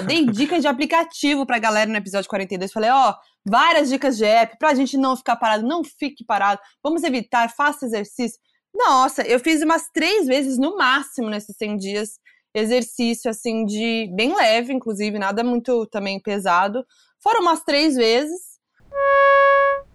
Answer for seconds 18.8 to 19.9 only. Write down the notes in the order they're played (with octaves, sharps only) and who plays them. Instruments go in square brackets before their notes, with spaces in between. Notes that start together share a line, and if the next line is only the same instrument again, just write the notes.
[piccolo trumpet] C#5